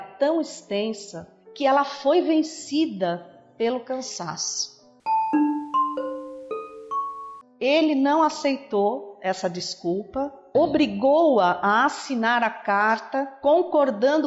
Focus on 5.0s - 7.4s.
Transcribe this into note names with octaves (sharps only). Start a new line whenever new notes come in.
A5
D4
C6
C5
A4
C#6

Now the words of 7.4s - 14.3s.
Ele não aceitou essa desculpa, obrigou-a a assinar a carta, concordando